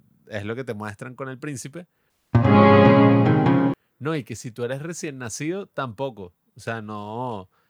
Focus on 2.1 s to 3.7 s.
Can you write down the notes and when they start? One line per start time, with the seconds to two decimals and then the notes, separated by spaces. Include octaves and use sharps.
2.35 A#2
2.44 G#2 C3 F3 G#3 C#4 G#4
2.85 A#2 C#3
3.25 C3 D#3
3.46 C#3 F3